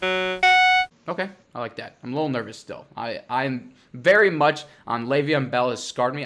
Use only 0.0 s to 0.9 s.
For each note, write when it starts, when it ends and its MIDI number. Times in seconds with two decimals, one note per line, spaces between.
0.02 0.34 54
0.43 0.81 78